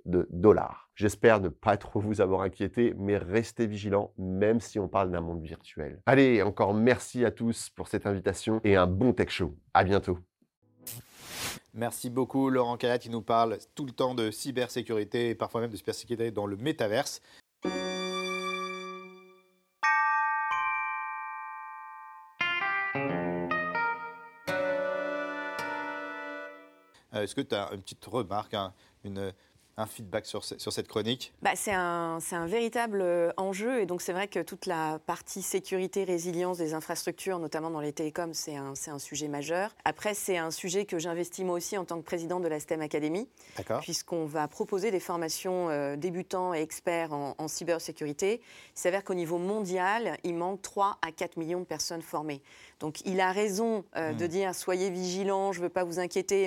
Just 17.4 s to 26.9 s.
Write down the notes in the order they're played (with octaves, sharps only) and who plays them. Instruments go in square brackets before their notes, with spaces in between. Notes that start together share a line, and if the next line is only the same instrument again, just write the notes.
[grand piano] F#3 [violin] D6
[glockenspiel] A5 D6 G6 A#6 C#7 D#7
C6 D7
[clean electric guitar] F4
G4
C#3
F2
D#5
A#4
[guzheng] F#3 F#4 [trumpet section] D4 [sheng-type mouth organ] B4 D5 E5
[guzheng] A#4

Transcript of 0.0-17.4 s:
de dollars. J'espère ne pas trop vous avoir inquiété, mais restez vigilants, même si on parle d'un monde virtuel. Allez, encore merci à tous pour cette invitation et un bon tech show. À bientôt. Merci beaucoup Laurent Kayat qui nous parle tout le temps de cybersécurité et parfois même de cybersécurité dans le métaverse.